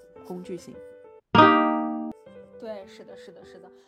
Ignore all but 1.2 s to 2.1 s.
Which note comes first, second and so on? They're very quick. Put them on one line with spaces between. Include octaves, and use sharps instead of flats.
A#3 D#4 G4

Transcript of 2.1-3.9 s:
对，是的，是的，是的，